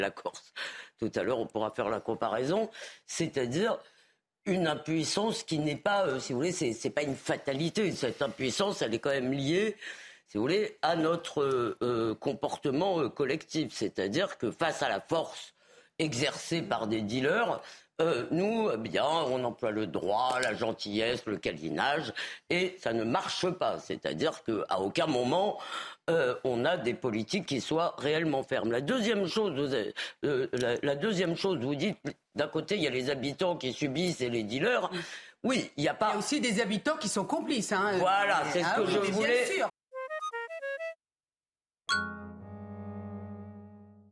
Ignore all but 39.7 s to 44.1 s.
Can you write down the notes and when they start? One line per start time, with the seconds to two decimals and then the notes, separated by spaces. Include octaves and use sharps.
39.93 C5
40.09 D#5
40.21 D#6
40.33 A#4
40.49 E5
40.61 C#5
40.79 E5
41.89 F2 G#3 C#6 F6 F#6
42.37 G2 G#3